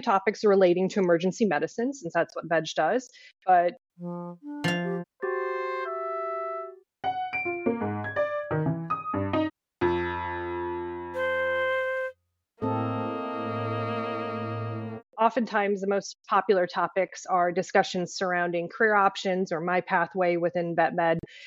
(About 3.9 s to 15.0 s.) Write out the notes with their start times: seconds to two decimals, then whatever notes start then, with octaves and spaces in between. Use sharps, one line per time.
3.97 F3
4.42 D4
4.64 F3 F5
4.83 G4
5.22 F#4 G4 C5 A6
5.86 E5
7.04 F#5
7.33 D7
7.45 F4
7.66 A#3
7.81 G#2
8.04 G#6
8.16 D5
8.51 D#3
8.66 E3
8.90 D#6
9.14 G2
9.33 D#4
9.81 F2
11.14 C5
12.62 A2 A#3 C4 A4 D#5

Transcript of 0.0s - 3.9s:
of topics relating to emergency medicine, since that's what VEG does. But